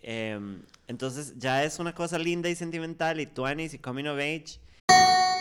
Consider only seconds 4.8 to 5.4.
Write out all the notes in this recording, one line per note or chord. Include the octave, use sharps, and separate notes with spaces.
F#4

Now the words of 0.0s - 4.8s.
eh, em, entonces ya es una cosa linda y sentimental y twenties y coming of age